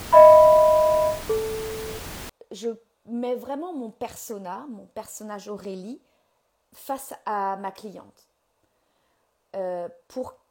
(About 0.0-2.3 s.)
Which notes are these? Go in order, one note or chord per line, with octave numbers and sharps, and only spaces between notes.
D#5 E5 B5
A4